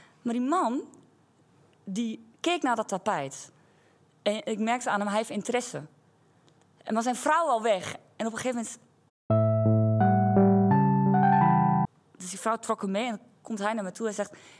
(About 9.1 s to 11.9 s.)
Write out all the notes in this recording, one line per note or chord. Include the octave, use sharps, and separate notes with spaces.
A2 E5
A2
G3 F#5
G3
C#3 A5
G3
F#5
G5
A5
E3 B5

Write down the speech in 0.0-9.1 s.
maar die man, die keek naar dat tapijt. En ik merkte aan hem, hij heeft interesse. En maar zijn vrouw al weg. En op een gegeven moment